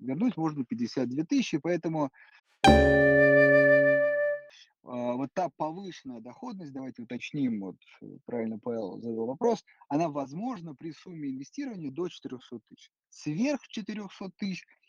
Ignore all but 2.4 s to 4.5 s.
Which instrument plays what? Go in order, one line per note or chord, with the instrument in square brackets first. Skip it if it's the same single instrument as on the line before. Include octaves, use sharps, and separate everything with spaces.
[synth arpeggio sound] D2 G5 [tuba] C#3 [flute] D5